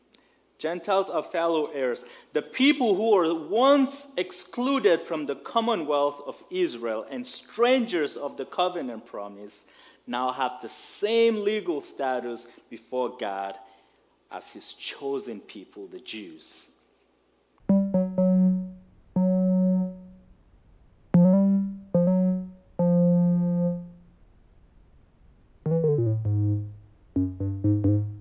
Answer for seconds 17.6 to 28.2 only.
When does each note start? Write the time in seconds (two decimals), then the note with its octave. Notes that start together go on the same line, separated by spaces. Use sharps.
17.69 G3
17.94 F#3
18.18 F#3
19.16 F#3
21.14 F3
21.25 F#3
21.33 G3
21.94 F3
22.07 F#3
22.79 F3
25.66 D#3
25.71 E3
25.84 D#3
25.88 D3
25.98 A#2
26.06 A2
26.25 G#2
27.16 F#2
27.40 G2
27.64 G#2
27.84 G2
27.88 G#2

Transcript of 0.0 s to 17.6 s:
Gentiles are fellow heirs. The people who were once excluded from the commonwealth of Israel and strangers of the covenant promise now have the same legal status before God as his chosen people, the Jews.